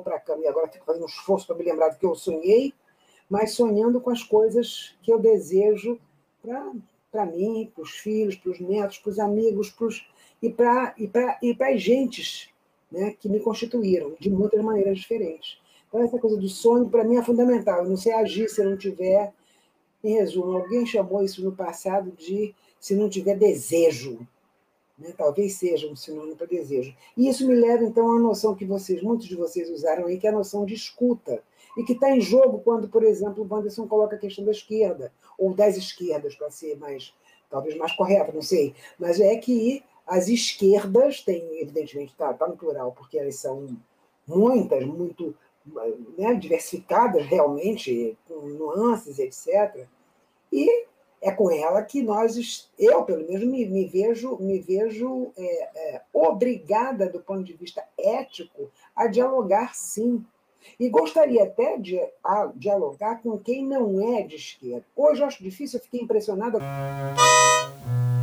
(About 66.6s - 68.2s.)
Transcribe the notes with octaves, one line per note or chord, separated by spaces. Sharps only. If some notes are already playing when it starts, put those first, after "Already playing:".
Already playing: C#3
B4 D#5
B2